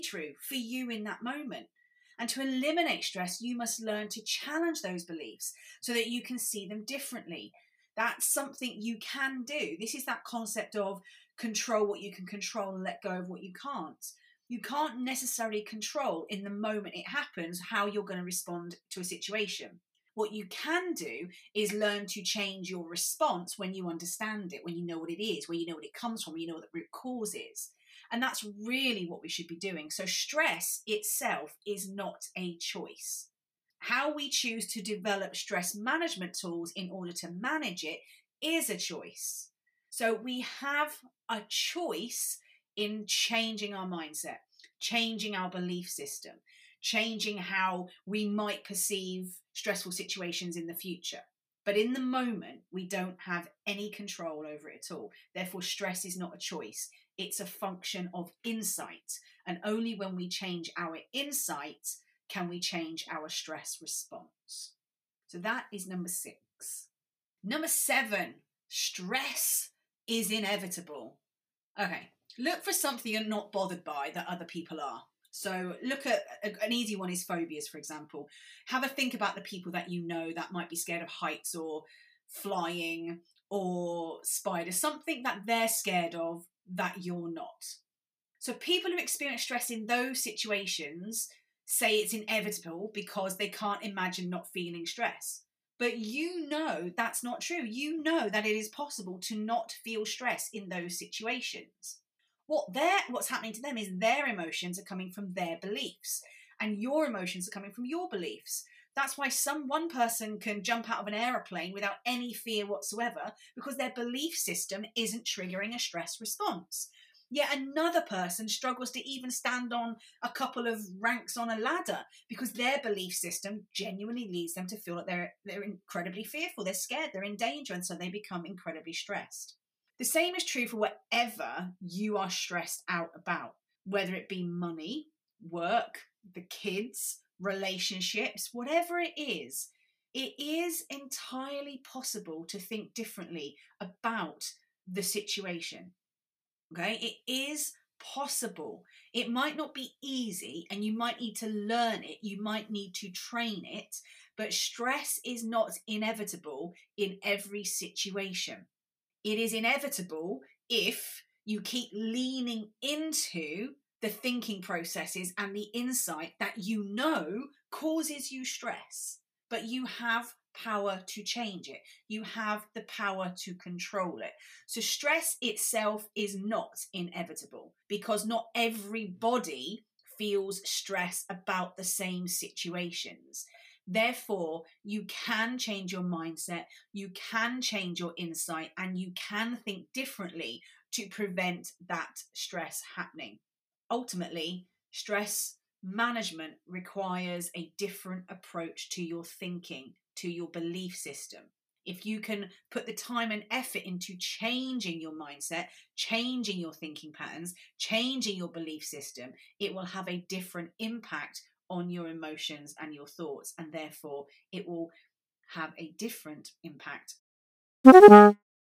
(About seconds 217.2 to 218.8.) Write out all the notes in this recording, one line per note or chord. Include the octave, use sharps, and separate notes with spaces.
C4
F#4
G#4
G#3